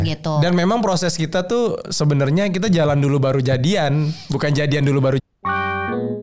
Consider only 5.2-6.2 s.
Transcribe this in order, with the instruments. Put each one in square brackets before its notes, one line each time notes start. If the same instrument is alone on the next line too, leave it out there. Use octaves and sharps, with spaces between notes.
[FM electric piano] F#2 A#6 [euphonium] G3 [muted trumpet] G5 [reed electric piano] C#6 D6 F#6
[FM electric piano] A#2 B3 [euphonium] G#3